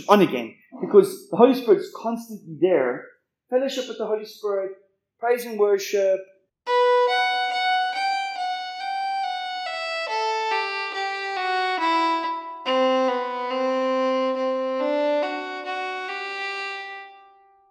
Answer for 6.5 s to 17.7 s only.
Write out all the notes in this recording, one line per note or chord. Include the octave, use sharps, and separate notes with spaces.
B4
F#5
F#5
G5
F#5
G5
F#5
E5
A4
G4
G4
F#4
E4
C4
B3
C4
C4
D4
F#4
F#4
G4